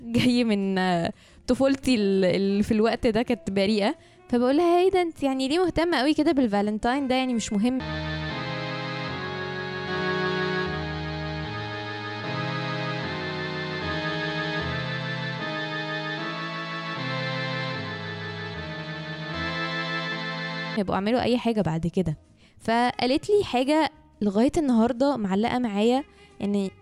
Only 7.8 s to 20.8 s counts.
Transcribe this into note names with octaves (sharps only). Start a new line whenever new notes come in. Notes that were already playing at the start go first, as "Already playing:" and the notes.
Already playing: D#2 D#3 A3
C3 E3 G#3 C4 D#4
F#2 C#3 G#3
F#2 D#3 F#3 C#4 G#4
D#2 D#3 G#3
A2 G#3 D#4
C3 E3 G#3 D#4
F#2 D#3 A3 C4
E2 D#3 A3 D#4 G#4
C3 E3 A3
D#3 G#3 D#4 A4
E3 A3 C#4 E4
C3 E3 A3 C4
G#2 E3 A3
E2 D#3 A3
E3 C4 E4 A4
E3 A3 C4